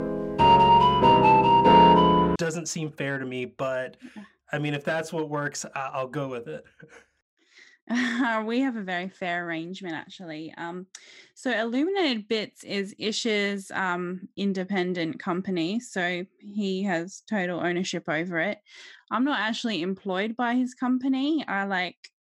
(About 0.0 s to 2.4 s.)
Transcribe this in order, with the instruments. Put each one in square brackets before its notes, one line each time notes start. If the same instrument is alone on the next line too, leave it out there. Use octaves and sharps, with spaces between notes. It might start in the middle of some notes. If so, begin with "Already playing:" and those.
Already playing: [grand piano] E3 G#3 C4
[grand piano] C#2 C#3 F#3 A3 [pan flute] A#5
[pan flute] A#5
B5
[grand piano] C3 E3 G3 B3 D#4 [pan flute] A#5
[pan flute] A5
A#5
[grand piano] D2 D3 F3 G#3 B3 [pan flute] A#5
[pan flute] B5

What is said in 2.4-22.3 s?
doesn't seem fair to me but i mean if that's what works i'll go with it we have a very fair arrangement, actually. Um, so, Illuminated Bits is Ish's um, independent company. So, he has total ownership over it. I'm not actually employed by his company. I like